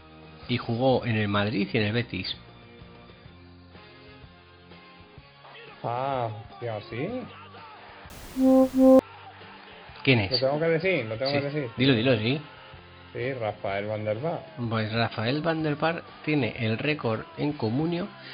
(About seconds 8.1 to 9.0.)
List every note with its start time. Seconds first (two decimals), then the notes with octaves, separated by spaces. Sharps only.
8.36 C4
8.73 C4